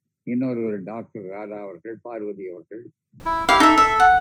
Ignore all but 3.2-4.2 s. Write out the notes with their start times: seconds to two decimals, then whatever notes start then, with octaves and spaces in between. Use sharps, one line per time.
3.25 E4
3.49 E4 G4 F5
3.60 D#4 A4 E5
3.78 E5
4.00 F#5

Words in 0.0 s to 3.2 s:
இன்னொருவர் டாக்டர் ராதா அவர்கள் பார்வதி அவர்கள்